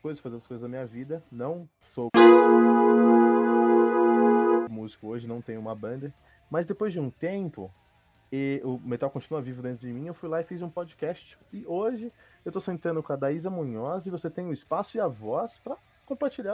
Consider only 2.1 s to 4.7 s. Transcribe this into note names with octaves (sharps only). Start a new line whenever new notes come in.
A#3 F4 G#4 B4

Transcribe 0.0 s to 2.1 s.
coisas, fazer outras coisas da minha vida. Não sou